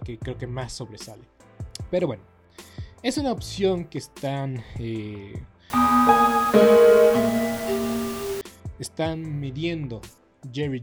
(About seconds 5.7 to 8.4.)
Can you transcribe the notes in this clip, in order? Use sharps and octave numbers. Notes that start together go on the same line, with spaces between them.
E2 D#6
A#3 G#5
G#3 A3 A#4
A#2 E5
G4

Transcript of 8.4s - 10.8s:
están midiendo Jerry